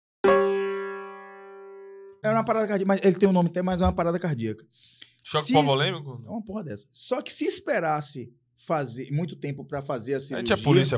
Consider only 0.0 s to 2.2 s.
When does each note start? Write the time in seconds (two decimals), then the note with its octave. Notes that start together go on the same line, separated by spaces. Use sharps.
0.24 G3 C#5